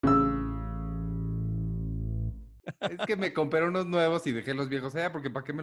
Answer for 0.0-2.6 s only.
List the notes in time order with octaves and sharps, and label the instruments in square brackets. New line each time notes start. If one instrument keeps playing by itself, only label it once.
[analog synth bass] A1 [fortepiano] C#3 E6